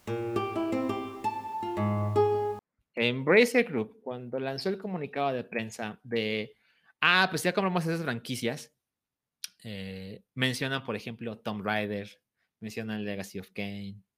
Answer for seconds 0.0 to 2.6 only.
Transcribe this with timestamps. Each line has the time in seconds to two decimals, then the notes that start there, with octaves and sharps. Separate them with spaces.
0.07 A#2
0.36 G4
0.56 E4
0.72 C4
0.89 G4
1.24 A5
1.63 F4
1.77 G#2
2.16 G#4